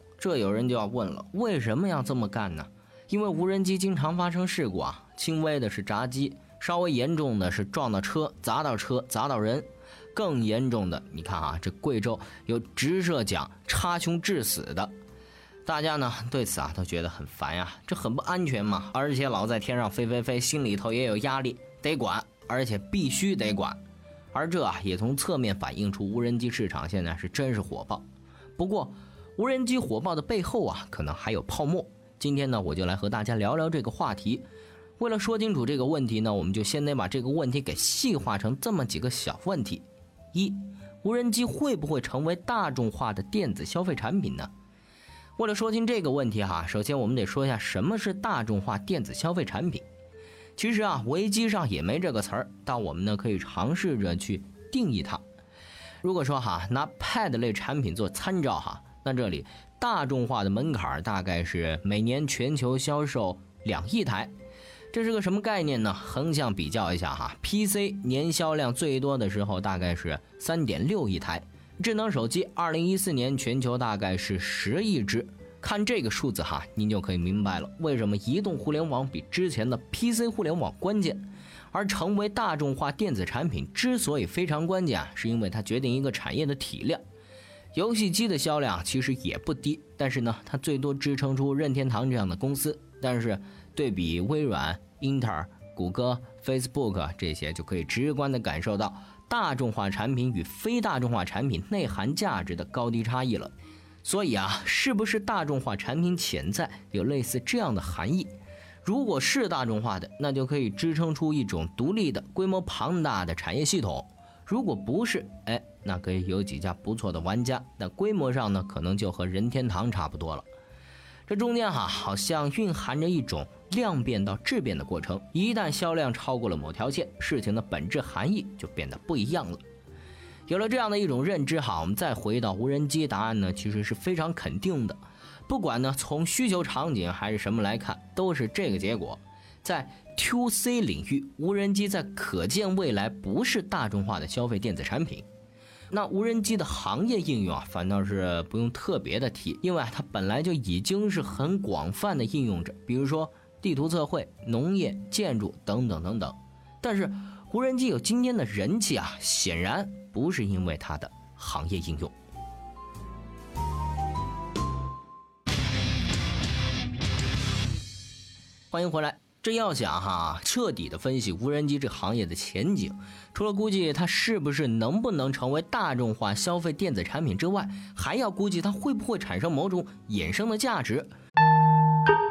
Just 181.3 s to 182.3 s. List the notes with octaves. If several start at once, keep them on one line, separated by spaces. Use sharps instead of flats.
D#3 A5
G#4 A#5 G6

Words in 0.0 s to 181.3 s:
这有人就要问了，为什么要这么干呢？因为无人机经常发生事故啊，轻微的是炸机，稍微严重的是撞到车、砸到车、砸到人，更严重的，你看啊，这贵州有直射桨插胸致死的。大家呢对此啊都觉得很烦呀，这很不安全嘛，而且老在天上飞飞飞，心里头也有压力，得管，而且必须得管。而这啊也从侧面反映出无人机市场现在是真是火爆。不过，无人机火爆的背后啊，可能还有泡沫。今天呢，我就来和大家聊聊这个话题。为了说清楚这个问题呢，我们就先得把这个问题给细化成这么几个小问题：一，无人机会不会成为大众化的电子消费产品呢？为了说清这个问题哈，首先我们得说一下什么是大众化电子消费产品。其实啊，维基上也没这个词儿，但我们呢可以尝试着去定义它。如果说哈拿 Pad 类产品做参照哈，那这里 大众化的门槛大概是每年全球销售两亿台。这是个什么概念呢？横向比较一下哈，PC 年销量最多的时候大概是三点六亿台。智能手机，二零一四年全球大概是十亿只。看这个数字哈，您就可以明白了，为什么移动互联网比之前的 PC 互联网关键。而成为大众化电子产品之所以非常关键啊，是因为它决定一个产业的体量。游戏机的销量其实也不低，但是呢，它最多支撑出任天堂这样的公司。但是 对比微软、英特尔、谷歌、Facebook 这些，就可以直观的感受到。大众化产品与非大众化产品内涵价值的高低差异了，所以啊，是不是大众化产品潜在有类似这样的含义？如果是大众化的，那就可以支撑出一种独立的、规模庞大的产业系统；如果不是，哎，那可以有几家不错的玩家，但规模上呢，可能就和任天堂差不多了。这中间哈，好像蕴含着一种。量变到质变的过程，一旦销量超过了某条线，事情的本质含义就变得不一样了。有了这样的一种认知，哈，我们再回到无人机答案呢，其实是非常肯定的。不管呢从需求场景还是什么来看，都是这个结果。在 To C 领域，无人机在可见未来不是大众化的消费电子产品。那无人机的行业应用啊，反倒是不用特别的提，因为它本来就已经是很广泛的应用着，比如说。地图测绘、农业、建筑等等等等，但是无人机有今天的人气啊，显然不是因为它的行业应用。欢迎回来，这要想哈彻底的分析无人机这行业的前景，除了估计它是不是能不能成为大众化消费电子产品之外，还要估计它会不会产生某种衍生的价值。